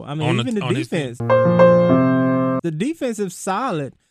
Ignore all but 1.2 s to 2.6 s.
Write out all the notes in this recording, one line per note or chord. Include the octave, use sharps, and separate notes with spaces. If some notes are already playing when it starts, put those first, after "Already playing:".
Already playing: A#2
C5
F3
C5
C3